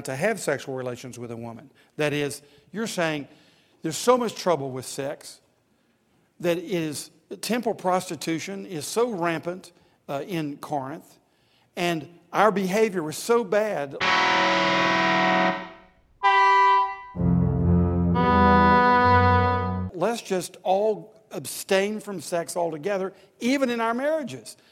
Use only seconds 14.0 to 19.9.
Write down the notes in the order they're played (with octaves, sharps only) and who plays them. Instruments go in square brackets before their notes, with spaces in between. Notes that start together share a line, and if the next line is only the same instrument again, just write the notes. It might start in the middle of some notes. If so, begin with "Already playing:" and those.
[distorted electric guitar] F#3 E4
[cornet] G4 [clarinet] B5
[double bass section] C2 F2
F2
[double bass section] E2 G3 [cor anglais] B3
[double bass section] F#2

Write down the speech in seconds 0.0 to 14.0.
to have sexual relations with a woman. That is, you're saying there's so much trouble with sex that it is temple prostitution is so rampant uh, in Corinth, and our behavior was so bad.